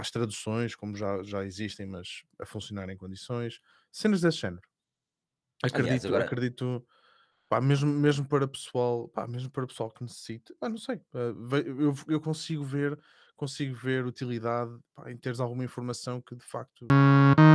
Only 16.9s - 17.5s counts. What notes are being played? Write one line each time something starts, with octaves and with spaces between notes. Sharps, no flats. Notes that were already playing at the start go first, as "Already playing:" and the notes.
Already playing: C#3
D#3